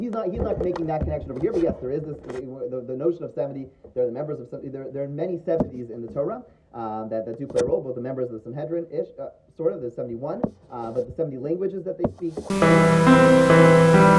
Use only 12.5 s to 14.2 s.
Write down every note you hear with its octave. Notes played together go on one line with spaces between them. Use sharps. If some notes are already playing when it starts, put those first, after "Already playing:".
Already playing: G3
E3
C4
E3
G3